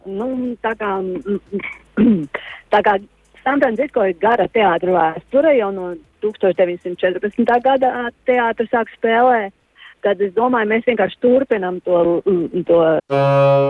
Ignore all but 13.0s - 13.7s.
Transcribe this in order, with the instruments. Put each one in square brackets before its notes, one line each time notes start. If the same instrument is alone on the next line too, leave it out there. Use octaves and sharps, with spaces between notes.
[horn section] C#3